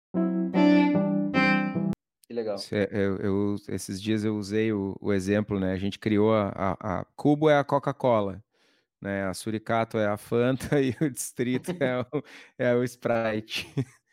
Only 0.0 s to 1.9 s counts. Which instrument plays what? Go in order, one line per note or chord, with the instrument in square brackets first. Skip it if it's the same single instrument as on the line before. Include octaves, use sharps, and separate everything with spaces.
[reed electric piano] F#3 C4 E4
[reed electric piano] F#3 C4 E4 [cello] D4
[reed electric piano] E3 G3 D4
[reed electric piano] E3 G3 D4 [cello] C4
[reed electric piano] C3 E3 G3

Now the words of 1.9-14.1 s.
Que legal. Eu, eu, esses dias eu usei o, o, exemplo, né? A gente criou a, a, a Cubo é a Coca-Cola, né? A Suricato é a Fanta e o Distrito é, o, é o Sprite.